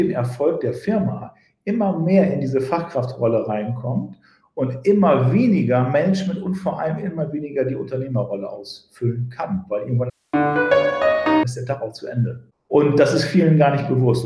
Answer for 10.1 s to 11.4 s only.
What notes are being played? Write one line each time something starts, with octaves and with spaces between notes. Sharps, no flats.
D3
B4
C#5
D#5
D#4